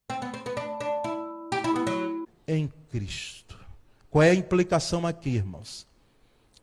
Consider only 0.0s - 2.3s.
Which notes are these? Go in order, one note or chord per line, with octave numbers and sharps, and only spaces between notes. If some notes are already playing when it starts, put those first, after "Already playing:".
C4
B3
C4
B3
D4
D4
E4
G4
E4
B3
F#3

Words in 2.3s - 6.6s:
em Cristo. Qual é a implicação aqui, irmãos?